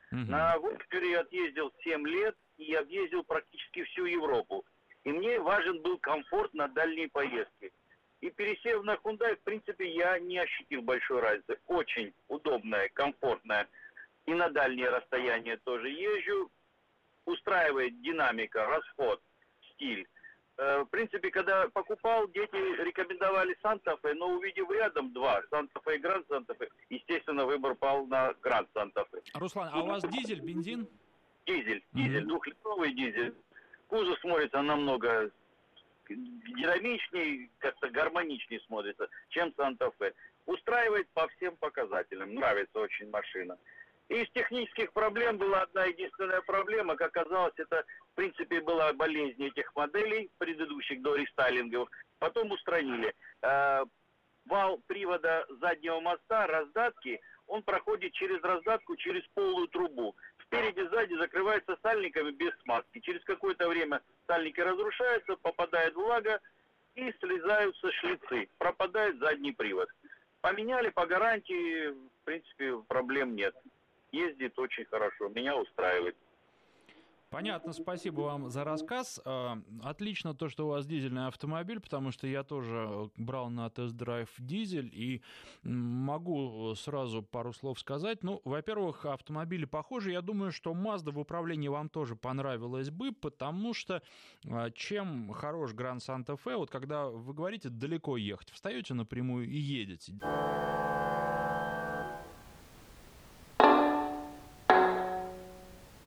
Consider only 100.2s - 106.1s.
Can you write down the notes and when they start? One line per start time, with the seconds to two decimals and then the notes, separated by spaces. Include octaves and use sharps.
100.22 D2 D3 E3 G6
103.60 D4 F#4
104.70 F#3